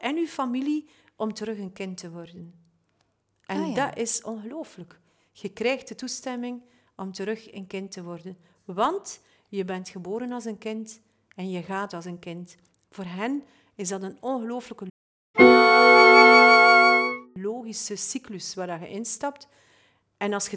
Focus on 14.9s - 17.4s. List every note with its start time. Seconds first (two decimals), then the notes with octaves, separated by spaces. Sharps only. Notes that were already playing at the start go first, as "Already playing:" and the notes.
15.39 B3 F#4 A4 F5 C#6